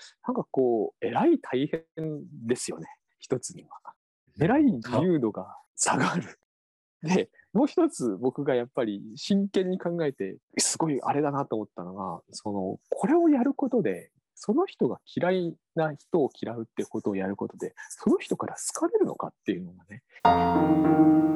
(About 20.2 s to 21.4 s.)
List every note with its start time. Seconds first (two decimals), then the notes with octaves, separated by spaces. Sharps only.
20.25 F2 F5 A#5
20.55 D#3
20.84 D#3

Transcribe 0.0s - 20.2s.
なんかこう、えらい大変ですよね、一つには。えらい自由度が下がる。で、もう一つ僕がやっぱり真剣に考えて、すごいあれだなと思ったのが、その、これをやることで、その人が嫌いな人を嫌うってことをやることで、その人から好かれるのかっていうのがね、